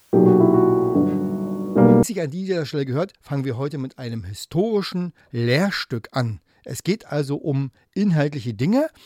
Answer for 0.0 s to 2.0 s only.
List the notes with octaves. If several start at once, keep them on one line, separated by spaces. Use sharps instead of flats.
B1 A#2 F#3 G4
F#4
E4
F#4
G1 G2 F#3
B1 B2 G3 A#3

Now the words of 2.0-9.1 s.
sich an dieser Stelle gehört, fangen wir heute mit einem historischen Lehrstück an. Es geht also um inhaltliche Dinge